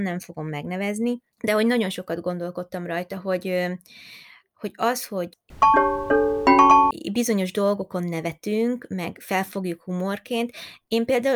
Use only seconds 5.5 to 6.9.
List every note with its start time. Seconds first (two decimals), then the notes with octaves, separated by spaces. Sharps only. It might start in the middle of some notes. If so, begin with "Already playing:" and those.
5.62 A5 C#6
5.74 D4 G4 C#5
6.10 D4 A4 C#5
6.47 C#4 F#4 C#5 G5 B5
6.59 A5 C#6
6.70 A5 C#6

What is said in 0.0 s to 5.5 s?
nem fogom megnevezni, de hogy nagyon sokat gondolkodtam rajta, hogy hogy az, hogy